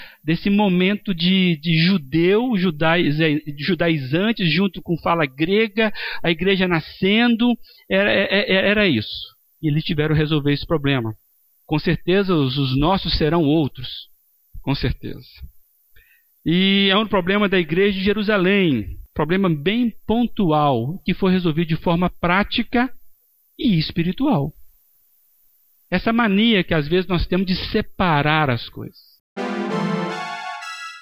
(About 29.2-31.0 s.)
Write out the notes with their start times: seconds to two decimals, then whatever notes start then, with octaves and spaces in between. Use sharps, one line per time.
29.36 G3 G#3 B3 F4 G4
29.68 E3 F3 G3 A3 A4 C6
30.08 F5 F#5 G#5 A5 C#6
30.61 E6 F6 G#6 B6 E7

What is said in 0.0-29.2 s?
desse momento de, de judeu, judaiz, judaizantes, junto com fala grega, a igreja nascendo, era, era, é, é, era isso. E eles tiveram que resolver esse problema. Com certeza os, os nossos serão outros. Com certeza. E é um problema da igreja de Jerusalém, problema bem pontual que foi resolvido de forma prática e espiritual. Essa mania que às vezes nós temos de separar as coisas.